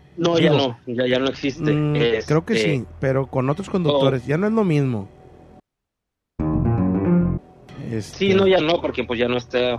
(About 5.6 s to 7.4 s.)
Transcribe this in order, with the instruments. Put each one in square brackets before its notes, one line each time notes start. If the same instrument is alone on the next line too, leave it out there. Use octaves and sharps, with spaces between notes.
[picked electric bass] D#2
F1
A#2
F#2
G2
F3
F1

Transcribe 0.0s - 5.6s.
No, ya no, ya, ya no existe. Mm, creo que sí, este, pero con otros conductores, ya no es lo mismo.